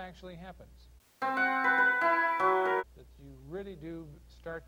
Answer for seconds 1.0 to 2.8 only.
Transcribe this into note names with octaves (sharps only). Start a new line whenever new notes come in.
C4
F#5
B4
B4
E4
F#3
A#4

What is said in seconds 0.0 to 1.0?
actually happens.